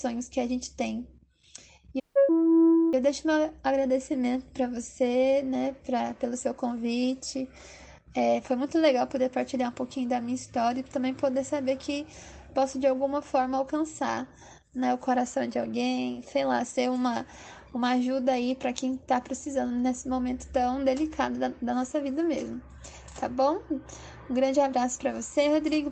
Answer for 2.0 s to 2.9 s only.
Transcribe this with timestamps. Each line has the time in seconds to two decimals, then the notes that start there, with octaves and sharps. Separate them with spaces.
2.15 C#5
2.29 E4